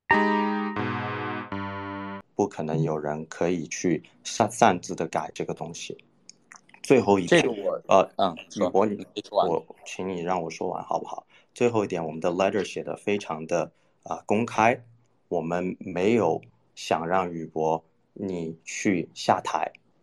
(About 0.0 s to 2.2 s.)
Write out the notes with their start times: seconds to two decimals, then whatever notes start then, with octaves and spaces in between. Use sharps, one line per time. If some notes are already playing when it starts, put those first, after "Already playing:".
0.11 G#3 D#4 G4 A#5 B5
0.76 G#2 B2
1.52 G2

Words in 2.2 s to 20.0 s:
不可能有人可以去擅擅自的改这个东西。最后一点，这个我呃嗯，宇博你我请你让我说完好不好？最后一点，我们的 letter 写的非常的 啊、呃、公开，我们没有想让宇博你去下台。